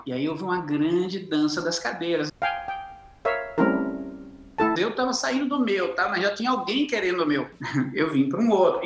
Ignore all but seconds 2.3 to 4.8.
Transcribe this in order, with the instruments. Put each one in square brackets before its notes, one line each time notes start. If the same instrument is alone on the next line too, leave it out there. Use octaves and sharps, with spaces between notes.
[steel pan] F5 G5 G#5
G5
A#4 C#5 E5 F5
G3 A3 C4 C#4 E4 A#4
A3 E4 A4 A5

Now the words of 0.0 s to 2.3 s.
E aí houve uma grande dança das cadeiras.